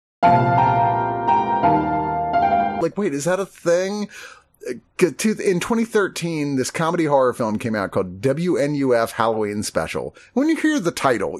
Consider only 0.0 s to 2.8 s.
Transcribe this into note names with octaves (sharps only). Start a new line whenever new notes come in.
C2 A#2 F3 F5 A5
G5 A#5
G5 A#5
D#2 D#3 G3 F5 A5
F5
G5
F5
G5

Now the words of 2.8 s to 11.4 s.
Like, wait, is that a thing? Uh, In 2013, this comedy horror film came out called WNUF Halloween Special. When you hear the title,